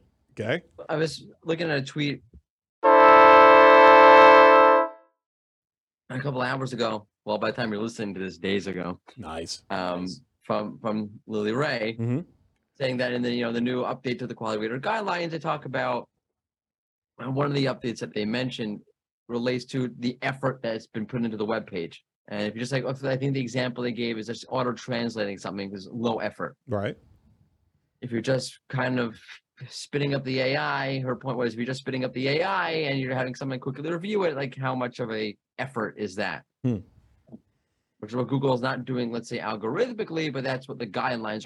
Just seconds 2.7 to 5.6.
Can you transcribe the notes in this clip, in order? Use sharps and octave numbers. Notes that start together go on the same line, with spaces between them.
D4 E4 A4 C5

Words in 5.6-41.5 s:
a couple hours ago. Well, by the time you're listening to this, days ago. Nice. Um, nice. from from Lily Ray, mm-hmm. saying that in the you know the new update to the quality rater guidelines, they talk about one of the updates that they mentioned relates to the effort that's been put into the web page. And if you're just like, I think the example they gave is just auto translating something is low effort. Right. If you're just kind of spinning up the AI, her point was if you're just spinning up the AI and you're having someone quickly review it, like how much of a effort is that? Hmm. Which is what Google is not doing, let's say algorithmically, but that's what the guidelines